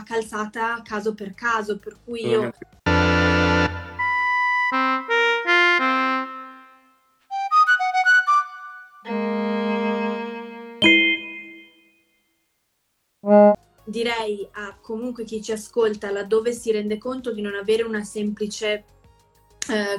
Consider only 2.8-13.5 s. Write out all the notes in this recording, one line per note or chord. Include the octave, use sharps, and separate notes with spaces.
F2 D4 A4 B4 F6
B5
C4
A#4
F4
C4
G5
D#6
F#6
F#5
F#5
F#6
D6
G#3 A#3
G#3 E4 B4 C7 D#7 G7
G#3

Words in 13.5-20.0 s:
direi a comunque chi ci ascolta laddove si rende conto di non avere una semplice eh,